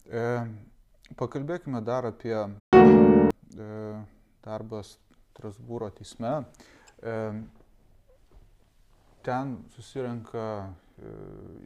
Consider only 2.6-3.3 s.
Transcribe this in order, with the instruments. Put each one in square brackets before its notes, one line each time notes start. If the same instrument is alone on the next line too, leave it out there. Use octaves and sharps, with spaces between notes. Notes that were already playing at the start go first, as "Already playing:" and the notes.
[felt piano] E1 D2 D3 A#3 D4 [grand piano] F#4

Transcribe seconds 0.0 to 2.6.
E, pakalbėkime dar apie